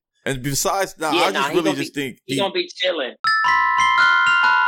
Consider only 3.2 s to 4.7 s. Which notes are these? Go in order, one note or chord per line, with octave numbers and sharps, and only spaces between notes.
E6 A6
B5 C6 B6
B5 C6 C7 G7
F6 F#6 G7
F6 F7
A5 B5 F#6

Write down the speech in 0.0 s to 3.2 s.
And besides, nah, yeah, I nah, just he really just be, think he's he- gonna be chilling.